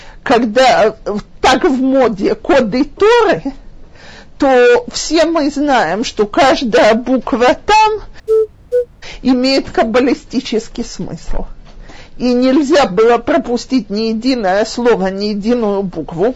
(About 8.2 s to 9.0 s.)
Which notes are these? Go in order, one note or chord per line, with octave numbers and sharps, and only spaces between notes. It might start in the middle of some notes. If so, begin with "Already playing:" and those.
A4
B4